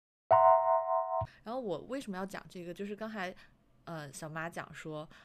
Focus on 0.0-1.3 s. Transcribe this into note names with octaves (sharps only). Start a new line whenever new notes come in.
E5 F#5 A#5 C6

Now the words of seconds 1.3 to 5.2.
然后我为什么要讲这个？就是刚才呃小马讲说，